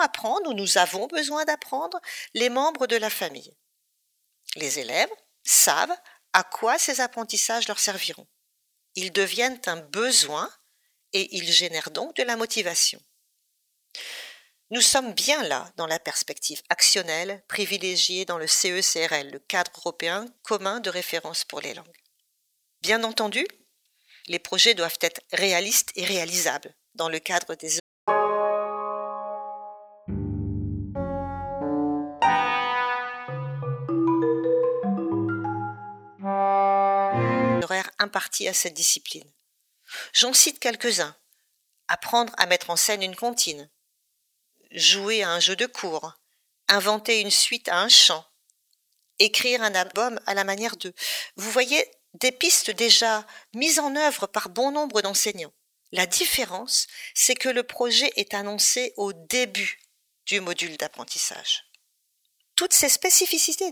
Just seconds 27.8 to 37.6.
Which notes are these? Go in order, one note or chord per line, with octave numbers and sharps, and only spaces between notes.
G#3 C#5 D#5
A1 D2 G2
F1 C#4
D3 D4
B3 G5 A#5
C#3
C3
E4
B5
A#4
B4
C6
G3
E4
A2
F6
G#5
G3
A#2 C4 F4